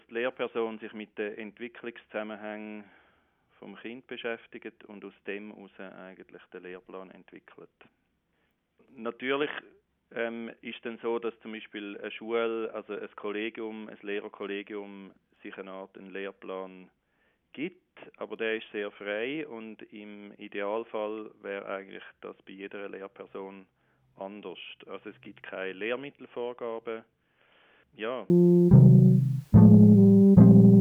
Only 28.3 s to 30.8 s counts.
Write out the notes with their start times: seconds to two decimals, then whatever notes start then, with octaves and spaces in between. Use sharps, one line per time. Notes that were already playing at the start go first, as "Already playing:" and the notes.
Already playing: F3
28.71 C3 D#3 F#3 G3
29.54 A2 F3 G#3 A3
29.95 G3
30.36 A#2 F3 G3 G#3 C4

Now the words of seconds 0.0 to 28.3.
die Lehrperson sich mit den Entwicklungszusammenhängen vom Kind beschäftigt und aus dem heraus eigentlich den Lehrplan entwickelt. Natürlich ähm, ist dann so, dass zum Beispiel eine Schule, also ein Kollegium, ein Lehrerkollegium sich eine Art einen Lehrplan gibt, aber der ist sehr frei und im Idealfall wäre eigentlich das bei jeder Lehrperson anders. Also es gibt keine Lehrmittelvorgabe. Ja,